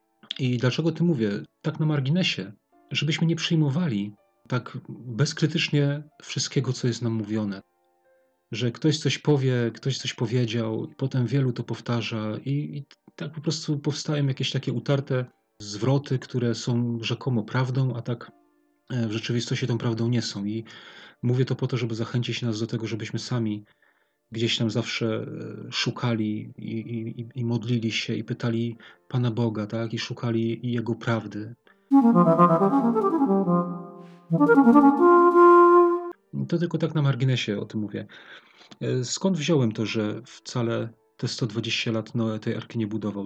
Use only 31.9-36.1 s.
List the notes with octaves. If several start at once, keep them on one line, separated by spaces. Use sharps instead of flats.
C#4
A#3
F3
E3
F3
E3
G3
C#4
A#3
A4
G4
E4
C#4
G3
F3
E3
D4
A#4
C#4
A#3
D4
C#4
F4
F4